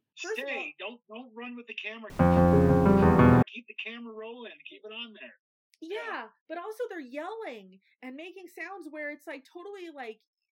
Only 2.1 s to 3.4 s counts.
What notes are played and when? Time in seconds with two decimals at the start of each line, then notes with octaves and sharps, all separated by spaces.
2.19 F2
2.36 F2
2.52 C#3
2.69 F2
2.86 G3
3.02 E2
3.19 B2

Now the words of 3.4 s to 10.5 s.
Keep the camera rolling. Keep it on there yeah, but also they're yelling and making sounds where it's like totally like